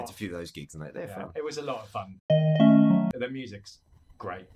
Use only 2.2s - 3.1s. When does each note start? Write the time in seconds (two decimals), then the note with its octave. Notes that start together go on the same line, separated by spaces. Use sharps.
2.30 D#3 D#5
2.55 D#5
2.60 A3 C#4 E5
2.90 F#3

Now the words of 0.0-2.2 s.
went to a few of those gigs and like, they're yeah, fun. it was a lot of fun.